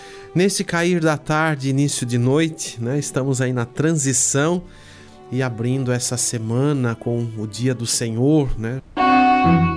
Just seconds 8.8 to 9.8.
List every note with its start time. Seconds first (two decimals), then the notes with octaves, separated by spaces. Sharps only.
8.97 C4 D4 F#4
9.44 F2 E3